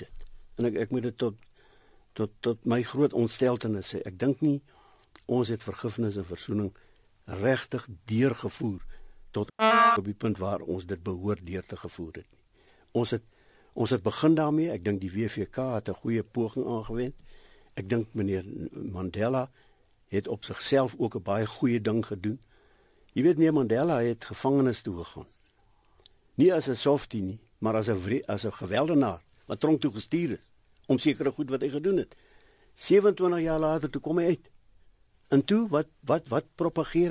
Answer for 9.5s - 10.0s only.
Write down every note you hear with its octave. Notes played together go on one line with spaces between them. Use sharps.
A3
A#3